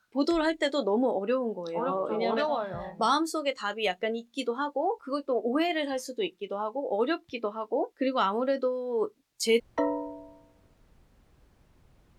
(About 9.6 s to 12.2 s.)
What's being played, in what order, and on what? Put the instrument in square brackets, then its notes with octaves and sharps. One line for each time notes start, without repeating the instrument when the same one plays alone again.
[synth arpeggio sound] D4 B4 C#5 E5 A#5 B5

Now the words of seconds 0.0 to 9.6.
보도를 할 때도 너무 어려운 거예요. 왜냐면 어려워요. 마음속에 답이 약간 있기도 하고 그걸 또 오해를 할 수도 있기도 하고 어렵기도 하고 그리고 아무래도 제